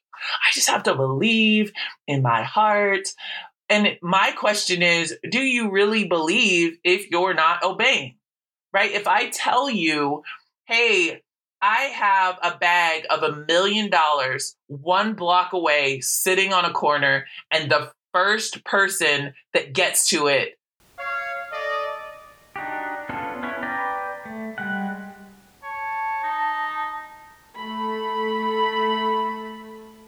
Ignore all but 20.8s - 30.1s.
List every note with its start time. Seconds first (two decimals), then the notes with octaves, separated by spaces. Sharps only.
20.98 C#5 F5
21.51 A4 D5 D#5
22.56 D4 D#4 F#4 G4
23.09 B3 C#4 D4 F4 A4
23.43 B3 C#4 E4 C#5
23.63 B4 D5 G5 A#5
24.25 A3
24.58 G3 G#3 F#5
25.63 C#5 A5
26.23 D#4
27.57 A3 A4 B5